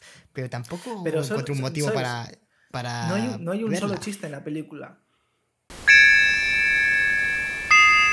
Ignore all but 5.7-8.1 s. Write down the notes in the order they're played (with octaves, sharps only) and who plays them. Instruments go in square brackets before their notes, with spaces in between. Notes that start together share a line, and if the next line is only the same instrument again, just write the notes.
[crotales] G#6 A6 C#7 D7 E7
D#6 C7 E7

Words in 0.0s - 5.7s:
Pero tampoco Pero solo- encuentro un motivo ¿sabes? para. para No hay, un- no hay un solo chiste en la película.